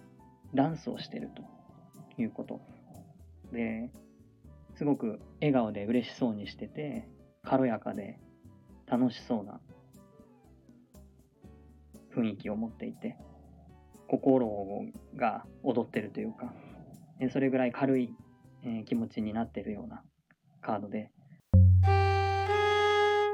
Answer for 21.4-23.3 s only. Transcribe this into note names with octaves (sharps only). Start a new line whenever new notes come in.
F#2
G4
G#4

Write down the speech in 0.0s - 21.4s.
ダンスをしてるということ。で、すごく笑顔で嬉しそうにしてて、軽やかで楽しそうな雰囲気を持っていて、心が踊ってるというか、それぐらい軽い気持ちになってるようなカードで、